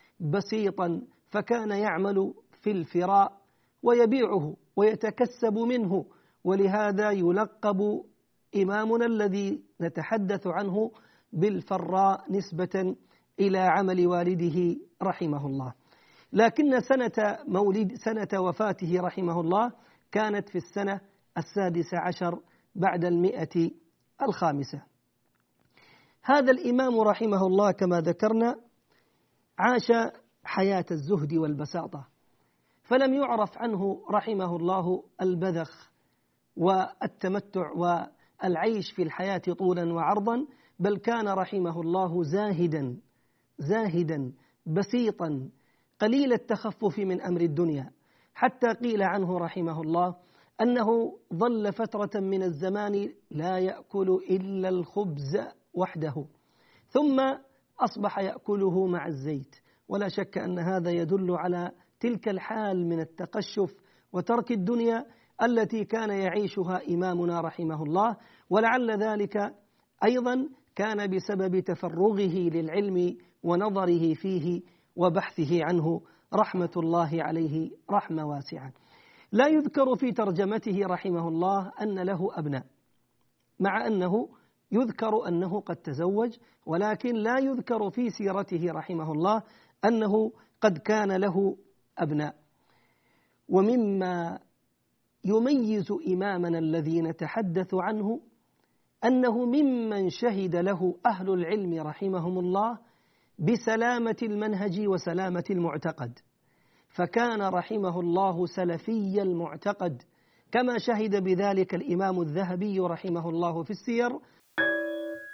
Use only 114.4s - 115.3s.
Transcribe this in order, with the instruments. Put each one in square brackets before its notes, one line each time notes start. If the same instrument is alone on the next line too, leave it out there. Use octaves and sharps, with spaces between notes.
[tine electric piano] E4 C#5 D5 [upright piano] G#6